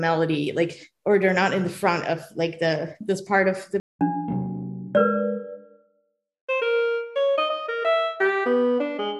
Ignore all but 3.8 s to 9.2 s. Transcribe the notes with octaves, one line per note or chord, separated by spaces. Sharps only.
F3 D4
C3 F#3 A#3
G#3 A#4 B4 D5
C5
A#4
C#5
D#5
D#5
A#4
E5
G4
B3
D4
G#3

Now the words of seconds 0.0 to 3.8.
melody like or they're not in the front of like the this part of the